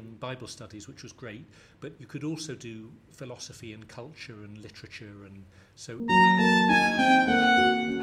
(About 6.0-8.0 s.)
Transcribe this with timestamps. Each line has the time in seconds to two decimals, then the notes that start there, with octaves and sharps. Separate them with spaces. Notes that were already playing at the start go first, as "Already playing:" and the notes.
Already playing: A#3
6.09 F#3 A#5
6.39 A#3 A5
6.69 D#4 G#5
6.98 C4 G5
7.27 A#3 F#5
7.57 F#4
7.88 C#4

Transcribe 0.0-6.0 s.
and Bible studies, which was great, but you could also do philosophy and culture and literature. And so